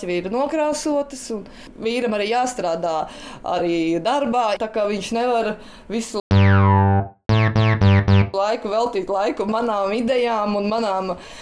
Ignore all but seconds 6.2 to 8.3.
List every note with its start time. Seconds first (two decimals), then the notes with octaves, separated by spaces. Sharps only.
6.31 G2
7.29 A2
7.55 A2
7.81 G2
8.08 G2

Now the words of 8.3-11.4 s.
laiku veltīt laiku manām idejām un manām,